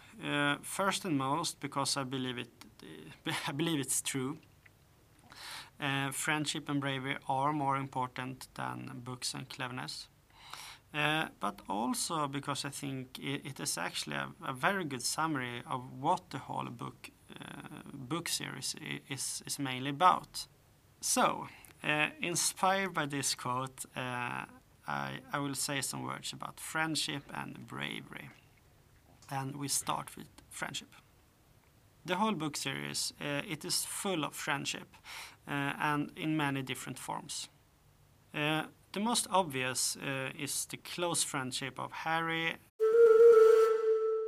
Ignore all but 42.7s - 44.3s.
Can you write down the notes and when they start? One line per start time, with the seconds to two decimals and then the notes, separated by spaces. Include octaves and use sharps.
42.80 A4
42.93 A#4
43.07 A4
43.20 A#4
43.33 A4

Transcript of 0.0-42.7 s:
Uh, first and most because I believe it I believe it's true. Uh, friendship and bravery are more important than books and cleverness. Uh, but also because I think it, it is actually a, a, very good summary of what the whole book uh, book series is, is mainly about. So, uh, inspired by this quote, uh, I, I will say some words about friendship and bravery. And we start with friendship the whole book series uh, it is full of friendship and in many different forms. Uh, the most obvious uh, is the close friendship of Harry,